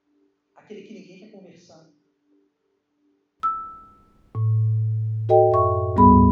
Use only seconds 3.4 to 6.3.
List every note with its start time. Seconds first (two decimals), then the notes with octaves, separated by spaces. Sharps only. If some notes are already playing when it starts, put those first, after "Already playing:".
3.43 E6
4.35 A2
5.29 F#4 A4 D#5 G5
5.49 F#2 E5 C#6
5.96 D2 G#2 G3 B3 G#4 B5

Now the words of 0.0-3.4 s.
aquele que ninguém quer conversar.